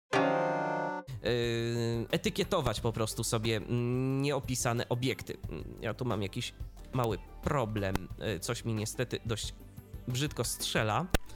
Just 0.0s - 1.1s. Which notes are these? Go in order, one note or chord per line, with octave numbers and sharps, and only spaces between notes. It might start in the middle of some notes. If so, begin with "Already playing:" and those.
D#3 F3 F#3 C#4 D4 G4 C5